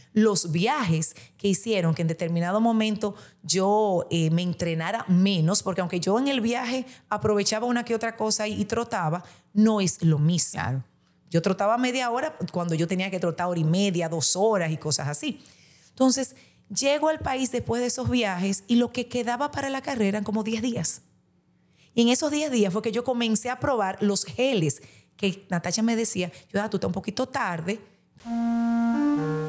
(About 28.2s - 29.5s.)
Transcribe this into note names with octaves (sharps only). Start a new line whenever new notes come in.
A#3
D4
D#3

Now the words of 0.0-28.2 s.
los viajes que hicieron que en determinado momento yo eh, me entrenara menos, porque aunque yo en el viaje aprovechaba una que otra cosa y, trotaba, no es lo mismo. Claro. Yo trotaba media hora cuando yo tenía que trotar hora y media, dos horas y cosas así. Entonces, llego al país después de esos viajes y lo que quedaba para la carrera eran como 10 días. Y en esos 10 días fue que yo comencé a probar los geles que Natacha me decía, yo, ah, tú estás un poquito tarde,